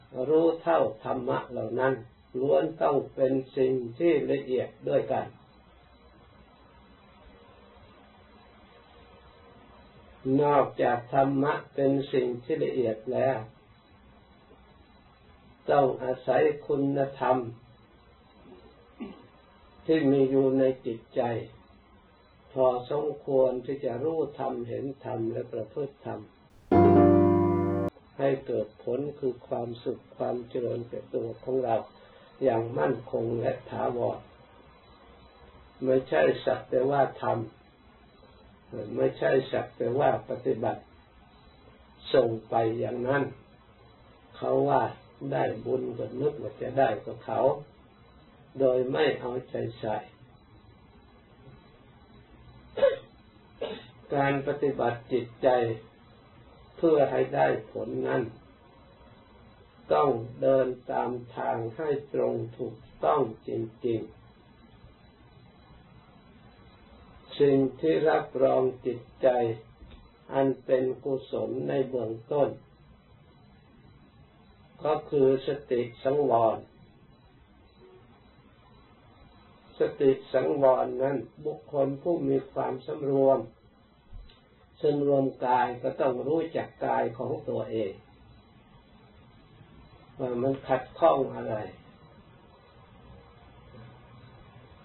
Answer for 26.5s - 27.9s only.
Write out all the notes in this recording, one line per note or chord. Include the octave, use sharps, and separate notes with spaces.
G2 F3 F4
G4
D4 F4